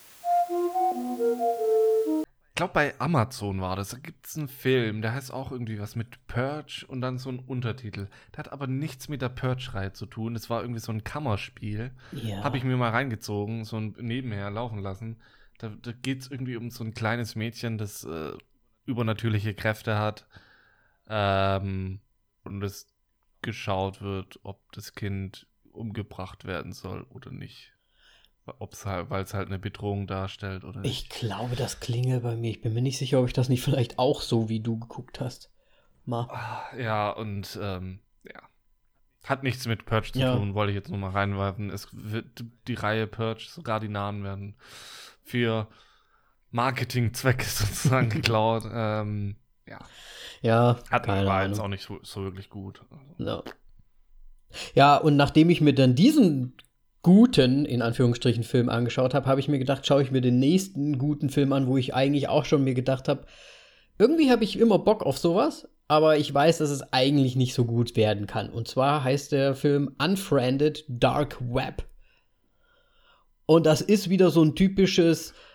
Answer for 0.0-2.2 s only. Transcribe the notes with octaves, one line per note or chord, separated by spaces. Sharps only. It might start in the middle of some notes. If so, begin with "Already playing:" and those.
F5
F4
F#5
B3
A#4
F5
A4
D#4